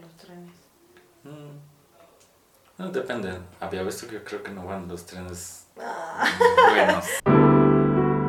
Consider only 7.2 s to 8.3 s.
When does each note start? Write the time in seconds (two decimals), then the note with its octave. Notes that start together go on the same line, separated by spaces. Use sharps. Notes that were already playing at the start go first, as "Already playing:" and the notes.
7.26 D2 D3 G3 B3 E4 G4
7.35 A4
7.43 G4
7.96 F#4